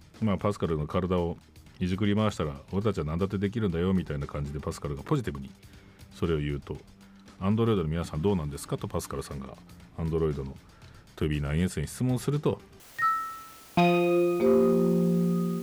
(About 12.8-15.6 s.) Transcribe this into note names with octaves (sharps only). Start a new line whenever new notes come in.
E6 A#6
F3 D#6
A#3 G4 C5